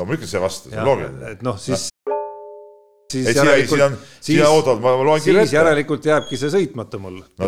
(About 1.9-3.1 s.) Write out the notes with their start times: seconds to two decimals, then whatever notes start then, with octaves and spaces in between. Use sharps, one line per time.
2.07 G#4 C5 D5 A5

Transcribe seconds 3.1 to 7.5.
siis järelikult, siis, siis järelikult jääbki see sõitmata mul no,.